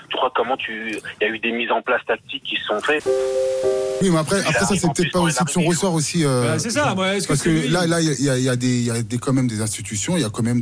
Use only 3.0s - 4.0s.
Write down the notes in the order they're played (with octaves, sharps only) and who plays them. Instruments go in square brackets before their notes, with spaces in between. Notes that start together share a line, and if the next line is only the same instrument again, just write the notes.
[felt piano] G4 [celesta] C5
[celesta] C5
[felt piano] G4 [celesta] D#5